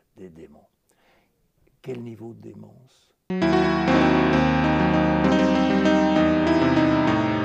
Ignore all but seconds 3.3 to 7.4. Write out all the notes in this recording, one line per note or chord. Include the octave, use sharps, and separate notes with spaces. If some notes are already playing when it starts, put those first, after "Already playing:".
Already playing: F#3
D#2 E4
F#4
E4
D#2 C4
D#4
C4
D#2 C4
D#4
F#3
D#4
G3 C4
D#4
C4
C4
G3
D#4
E2 D#4
E4
C3
D#4
A2 D#4